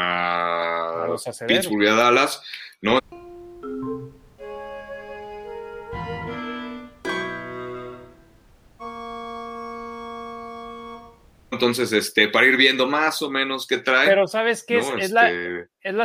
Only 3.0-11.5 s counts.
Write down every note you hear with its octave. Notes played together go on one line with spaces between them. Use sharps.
F4
C4 G#4 E6
C3 A4 C6
G#3 G#4 C#5
A#4
G#1 E2 G2 F4 B5
B3 D4 E4
B2 F#3 E4 C#6 G6
A#3 C#6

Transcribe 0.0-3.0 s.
a, Pittsburgh y a Dallas, ¿no?